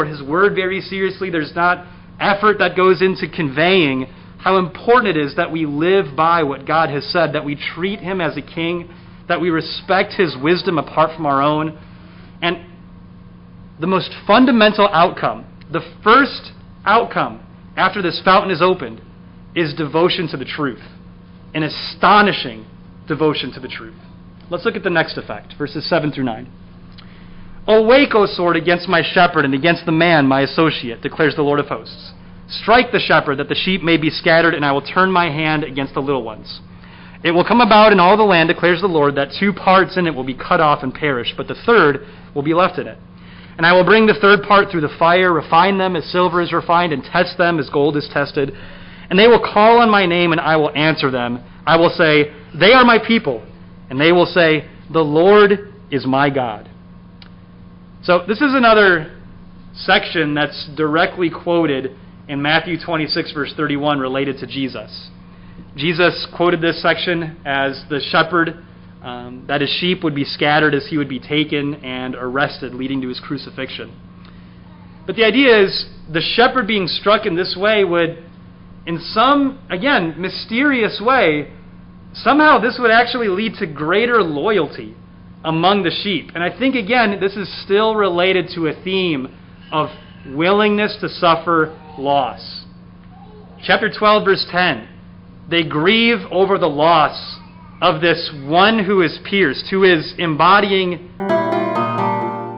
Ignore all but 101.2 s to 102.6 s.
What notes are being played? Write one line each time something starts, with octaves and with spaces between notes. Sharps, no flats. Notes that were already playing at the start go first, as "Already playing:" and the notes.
Already playing: G3 F#4
A#2 E4
G3 F4
A#2 D#4
G3 D4
A#2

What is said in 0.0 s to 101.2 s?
or His Word very seriously. There's not effort that goes into conveying how important it is that we live by what God has said, that we treat Him as a king, that we respect His wisdom apart from our own. And the most fundamental outcome, the first outcome after this fountain is opened, is devotion to the truth. An astonishing devotion to the truth. Let's look at the next effect, verses 7 through 9. Awake, O sword, against my shepherd and against the man, my associate, declares the Lord of hosts. Strike the shepherd, that the sheep may be scattered, and I will turn my hand against the little ones. It will come about in all the land, declares the Lord, that two parts in it will be cut off and perish, but the third will be left in it. And I will bring the third part through the fire, refine them as silver is refined, and test them as gold is tested. And they will call on my name, and I will answer them. I will say, They are my people. And they will say, The Lord is my God. So this is another section that's directly quoted in Matthew 26, verse 31, related to Jesus. Jesus quoted this section as the shepherd, um, that his sheep would be scattered as he would be taken and arrested, leading to his crucifixion. But the idea is the shepherd being struck in this way would, in some, again, mysterious way, somehow this would actually lead to greater loyalty among the sheep. And I think, again, this is still related to a theme of willingness to suffer loss. Chapter 12, verse 10 they grieve over the loss of this one who is pierced, who is embodying